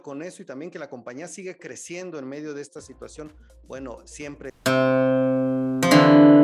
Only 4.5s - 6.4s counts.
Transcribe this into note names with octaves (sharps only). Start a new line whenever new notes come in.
C3
F3
D3 E3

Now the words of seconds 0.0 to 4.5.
con eso. Y también que la compañía sigue creciendo en medio de esta situación. Bueno, siempre